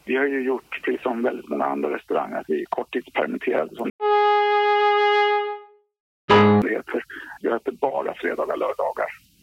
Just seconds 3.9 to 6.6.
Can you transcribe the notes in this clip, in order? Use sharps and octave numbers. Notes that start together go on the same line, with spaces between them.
G#4
G#2 D3 G#4 B5